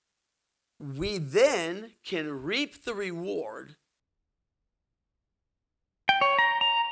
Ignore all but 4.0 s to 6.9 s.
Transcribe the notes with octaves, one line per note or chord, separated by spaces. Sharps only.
G5
C#5
A#5
A#5